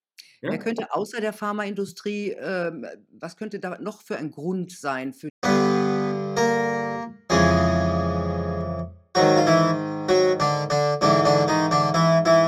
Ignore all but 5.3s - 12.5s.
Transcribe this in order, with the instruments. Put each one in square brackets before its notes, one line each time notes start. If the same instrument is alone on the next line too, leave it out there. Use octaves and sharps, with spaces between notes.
[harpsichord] G2 D3 B3 B4
A#3 A#4
F2 C#3 E3 G#3 G#4
G#2 D#3 F#3 F#4
F4
E3 E4
F#3 F#4
D3 D4
D3 D4
G#2 D3 E3 D4
D3 D4
D#3 D#4
D3 D4
E3 E4
E3 E4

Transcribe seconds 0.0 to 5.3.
Ja? Wer könnte außer der Pharmaindustrie, ähm, was könnte da noch für ein Grund sein für